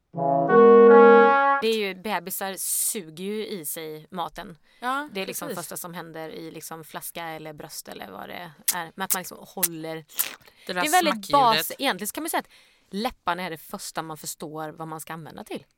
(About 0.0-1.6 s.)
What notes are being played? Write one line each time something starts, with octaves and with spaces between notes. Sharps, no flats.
C#3 E3
G#3 B3 F#4 A#4
C#4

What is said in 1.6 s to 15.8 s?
det är ju, bebisar suger ju i sig maten. Ja, Det är liksom precis. första som händer i liksom flaska eller bröst eller vad det är. Men att man liksom håller. Det, Det är väldigt bas. Egentligen kan man säga att läpparna är det första man förstår vad man ska använda till.